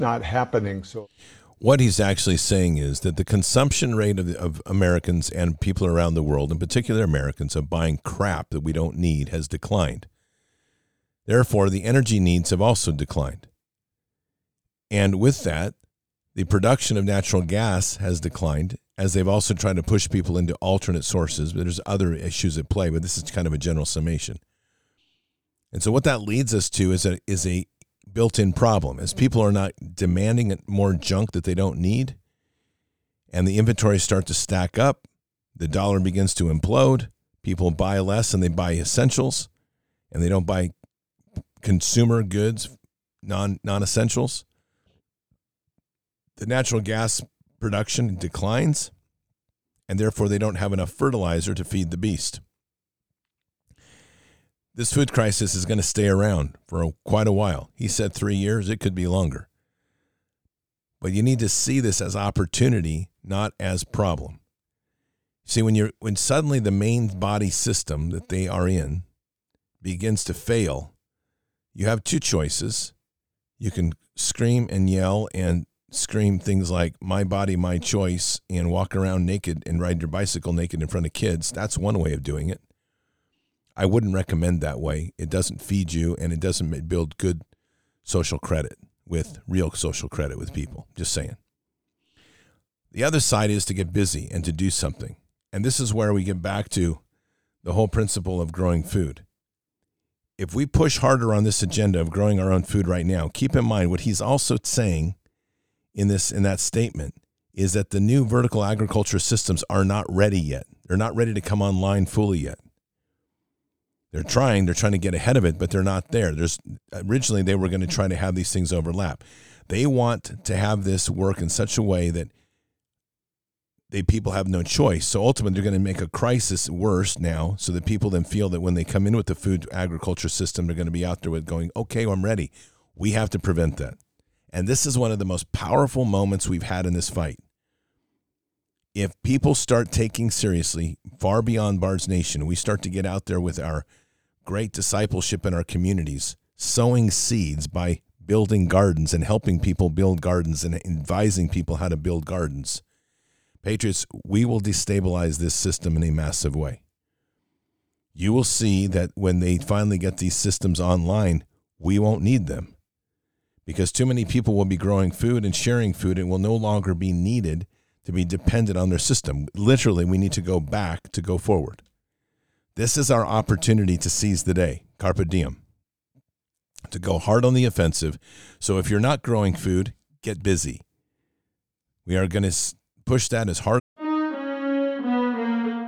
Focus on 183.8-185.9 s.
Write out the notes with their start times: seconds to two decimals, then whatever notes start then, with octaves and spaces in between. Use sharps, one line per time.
184.00 D#4
184.34 C#4
185.03 B3
185.36 A#3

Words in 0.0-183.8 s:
not happening. So what he's actually saying is that the consumption rate of, of, Americans and people around the world, in particular Americans, of buying crap that we don't need has declined. Therefore, the energy needs have also declined. And with that, the production of natural gas has declined as they've also tried to push people into alternate sources. But there's other issues at play, but this is kind of a general summation. And so, what that leads us to is a, is a built in problem. As people are not demanding more junk that they don't need and the inventories start to stack up the dollar begins to implode people buy less and they buy essentials and they don't buy consumer goods non non-essentials the natural gas production declines and therefore they don't have enough fertilizer to feed the beast this food crisis is going to stay around for a, quite a while. He said three years, it could be longer. But you need to see this as opportunity, not as problem. See, when you're when suddenly the main body system that they are in begins to fail, you have two choices. You can scream and yell and scream things like "My body, my choice" and walk around naked and ride your bicycle naked in front of kids. That's one way of doing it. I wouldn't recommend that way. It doesn't feed you and it doesn't build good social credit with real social credit with people. Just saying. The other side is to get busy and to do something. And this is where we get back to the whole principle of growing food. If we push harder on this agenda of growing our own food right now, keep in mind what he's also saying in this in that statement is that the new vertical agriculture systems are not ready yet. They're not ready to come online fully yet. They're trying, they're trying to get ahead of it, but they're not there. There's originally they were going to try to have these things overlap. They want to have this work in such a way that they people have no choice. So ultimately, they're going to make a crisis worse now, so that people then feel that when they come in with the food agriculture system, they're going to be out there with going, "Okay, I'm ready." We have to prevent that, and this is one of the most powerful moments we've had in this fight. If people start taking seriously, far beyond Bard's Nation, we start to get out there with our great discipleship in our communities, sowing seeds by building gardens and helping people build gardens and advising people how to build gardens Patriots, we will destabilize this system in a massive way. You will see that when they finally get these systems online, we won't need them because too many people will be growing food and sharing food and will no longer be needed to be dependent on their system. Literally, we need to go back to go forward. This is our opportunity to seize the day, carpe diem, to go hard on the offensive. So if you're not growing food, get busy. We are going to push that as hard